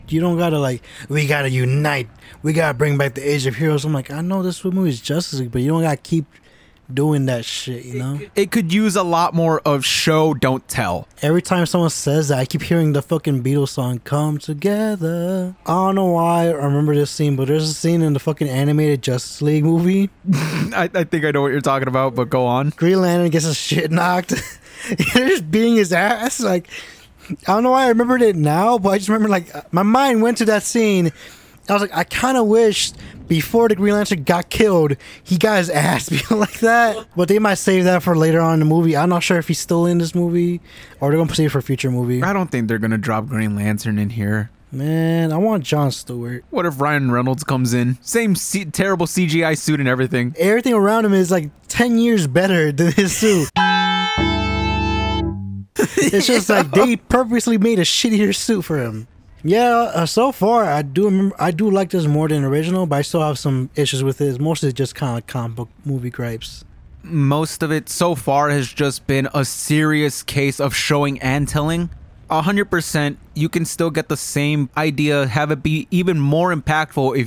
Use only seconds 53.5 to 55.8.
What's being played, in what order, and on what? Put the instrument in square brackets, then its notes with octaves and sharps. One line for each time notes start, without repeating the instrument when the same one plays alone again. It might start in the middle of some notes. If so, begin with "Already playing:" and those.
[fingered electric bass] F#3 [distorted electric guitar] A4 [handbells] G#5 B5 G6
[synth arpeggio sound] D2 E4 [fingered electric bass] G2